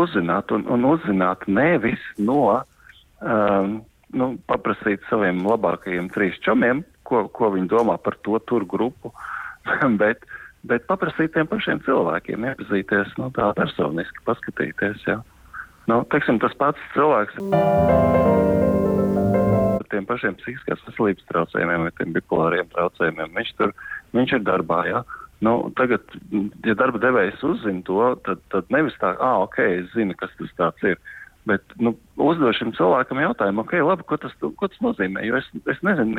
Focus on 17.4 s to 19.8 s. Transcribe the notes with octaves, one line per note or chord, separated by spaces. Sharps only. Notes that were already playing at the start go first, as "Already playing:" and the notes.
Already playing: G3
E3 D5 F5
E2
C5 E5
E2
C5
G2 A#4 D5
G1
C5
G3 A#4
A4 C5
G2 A4 C5
D5 F5
A1
A4 C5
A1
C5 E5